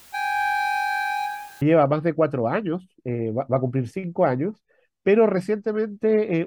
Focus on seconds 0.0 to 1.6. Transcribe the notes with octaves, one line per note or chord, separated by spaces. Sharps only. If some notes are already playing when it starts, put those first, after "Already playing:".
G5 G#5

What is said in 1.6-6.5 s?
lleva más de cuatro años, eh, va, a cumplir cinco años, pero recientemente